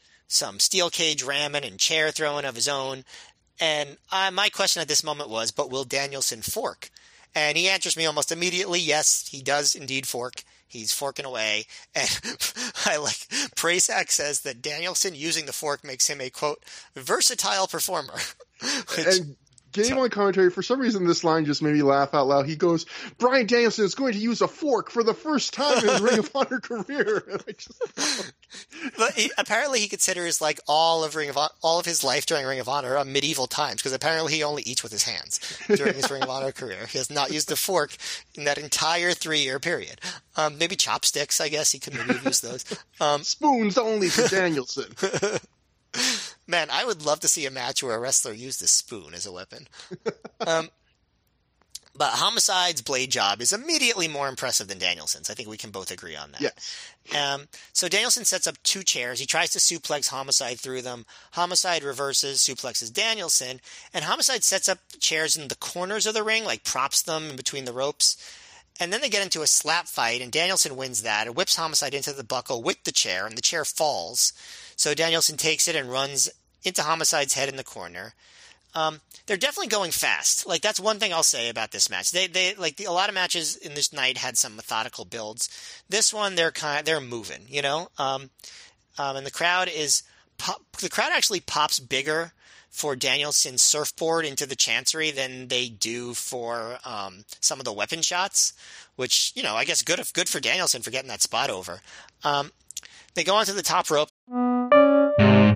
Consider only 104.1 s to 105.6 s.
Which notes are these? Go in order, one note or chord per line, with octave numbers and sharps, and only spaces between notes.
B3
C#4 D5
G#2 C3